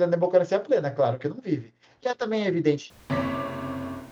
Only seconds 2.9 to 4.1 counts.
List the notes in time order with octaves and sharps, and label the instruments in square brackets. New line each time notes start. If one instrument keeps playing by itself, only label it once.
[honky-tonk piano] F#1 C3 C#5 D6 B6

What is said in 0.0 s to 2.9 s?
na democracia plena. Claro que não vive. E é também evidente